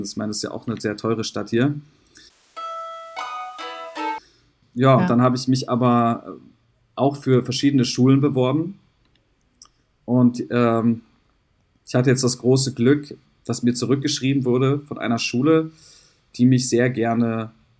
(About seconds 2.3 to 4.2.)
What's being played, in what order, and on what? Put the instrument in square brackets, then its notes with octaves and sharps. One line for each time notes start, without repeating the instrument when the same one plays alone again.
[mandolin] E5
F#5 B5 D#6
B3 C#4 E4
D4 D#4 A4 A#4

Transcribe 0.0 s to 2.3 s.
Ich meine, das ist ja auch eine sehr teure Stadt hier.